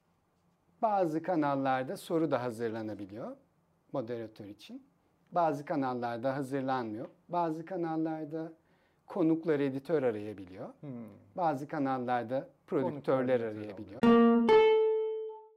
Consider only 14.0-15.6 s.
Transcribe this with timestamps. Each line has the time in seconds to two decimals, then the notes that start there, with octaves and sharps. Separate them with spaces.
14.03 A#3
14.49 A4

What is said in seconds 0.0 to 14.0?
Bazı kanallarda soru da hazırlanabiliyor moderatör için. Bazı kanallarda hazırlanmıyor. Bazı kanallarda konuklar editör arayabiliyor. Bazı kanallarda prodüktörler koordinatör arayabiliyor.